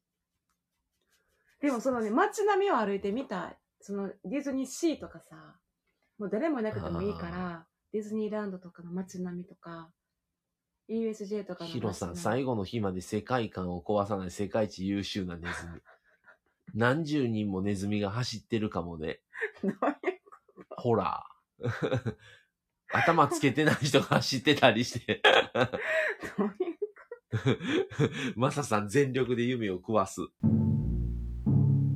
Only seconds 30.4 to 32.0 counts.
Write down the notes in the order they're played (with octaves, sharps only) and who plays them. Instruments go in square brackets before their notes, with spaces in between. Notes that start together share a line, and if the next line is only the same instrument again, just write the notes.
[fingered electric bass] G2 A#2 D3 A3
A#1
G#2 C#3 G#3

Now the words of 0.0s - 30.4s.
でもそのね、街並みを歩いてみたい。その、ディズニーシーとかさ、もう誰もいなくてもいいから、ディズニーランドとかの街並みとか、USJ とかの街並み。ヒロさん、最後の日まで世界観を壊さない世界一優秀なネズミ。何十人もネズミが走ってるかもね。どういうホラー。頭つけてない人が走ってたりして。どういうマサさん全力で夢を食わす。